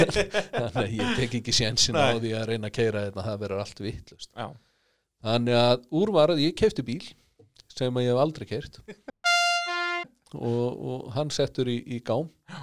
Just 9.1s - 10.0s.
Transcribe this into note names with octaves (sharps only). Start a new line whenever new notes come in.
F5
F4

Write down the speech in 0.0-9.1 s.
Þannig að ég tek ekki sénsin á því að reyna að keira þetta það verður allt Já. þannig að úrvarað ég kefti bíl sem ég hef aldrei kert